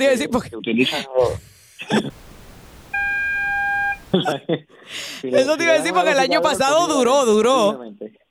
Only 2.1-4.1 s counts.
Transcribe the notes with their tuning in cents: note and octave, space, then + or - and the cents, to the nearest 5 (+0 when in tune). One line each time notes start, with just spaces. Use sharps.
G5 +45